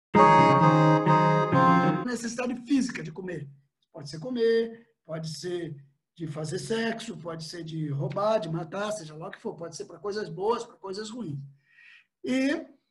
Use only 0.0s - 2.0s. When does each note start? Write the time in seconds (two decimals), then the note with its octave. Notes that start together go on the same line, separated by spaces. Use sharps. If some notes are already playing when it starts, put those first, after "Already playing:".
0.15 F3 G#3 D#4 G#4 C#5
0.26 D#3
0.38 C#3 F3
0.49 C#3 F3
0.60 D#3 D#4 G#4 C5
1.06 D#3 F#3 D#4 G#4 C5
1.52 C#3 F3 C4 F4 C5
1.68 C#3 F3
1.83 D#3 F#3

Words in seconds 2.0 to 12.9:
necessidade física de comer. Pode ser comer, pode ser de fazer sexo, pode ser de roubar, de matar, seja lá o que for, pode ser para coisas boas, para coisas ruins. E